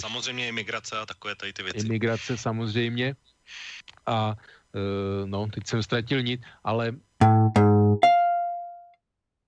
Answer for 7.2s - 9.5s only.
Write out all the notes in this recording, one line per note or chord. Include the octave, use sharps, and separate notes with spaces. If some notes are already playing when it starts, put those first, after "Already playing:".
A2
G#2
F5